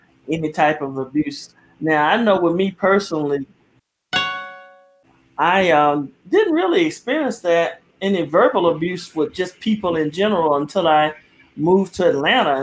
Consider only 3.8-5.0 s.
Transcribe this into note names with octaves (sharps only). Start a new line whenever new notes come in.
C#5 F#5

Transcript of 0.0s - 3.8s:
any type of abuse? Now, I know with me personally,